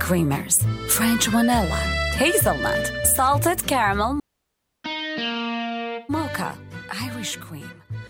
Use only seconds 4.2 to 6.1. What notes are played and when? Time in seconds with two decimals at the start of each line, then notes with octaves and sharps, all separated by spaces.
4.86 D#4
5.18 A#3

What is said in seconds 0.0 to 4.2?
Creamers, French Vanilla, Hazelnut, Salted Caramel